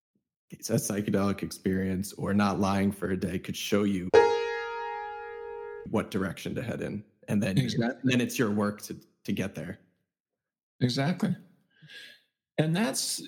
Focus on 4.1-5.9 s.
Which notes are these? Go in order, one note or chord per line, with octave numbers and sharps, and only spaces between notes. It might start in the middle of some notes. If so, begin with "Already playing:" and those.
G#4 A#4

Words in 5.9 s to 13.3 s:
what direction to head in, and then exactly. then it's your work to to get there. Exactly. And that's